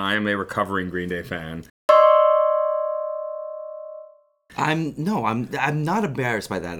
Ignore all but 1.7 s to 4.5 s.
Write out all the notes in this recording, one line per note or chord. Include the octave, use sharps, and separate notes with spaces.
D5 D#5 C6 C#6 E6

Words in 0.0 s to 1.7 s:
I am a recovering Green Day fan.